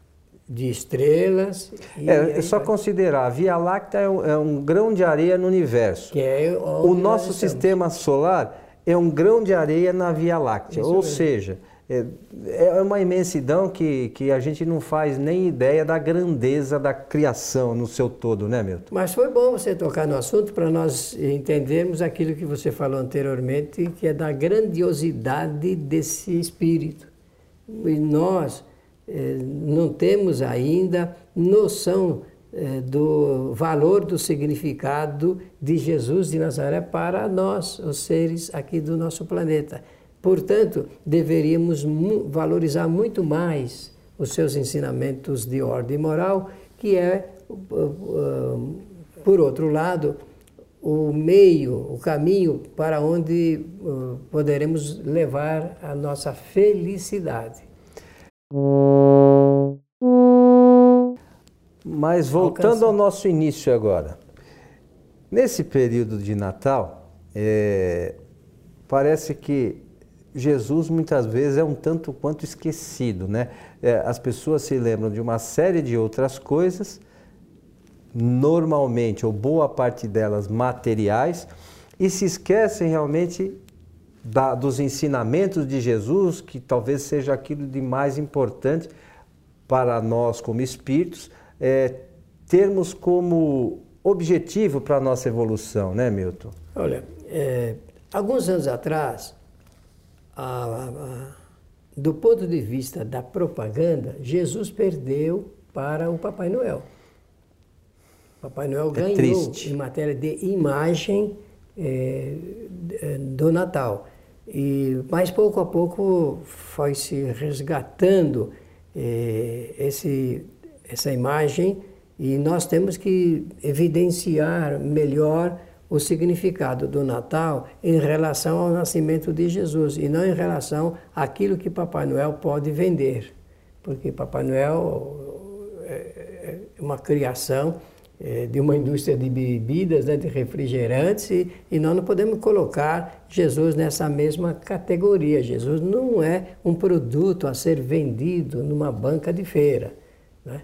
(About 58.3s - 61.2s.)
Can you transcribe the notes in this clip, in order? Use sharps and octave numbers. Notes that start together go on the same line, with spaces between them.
C#3
B3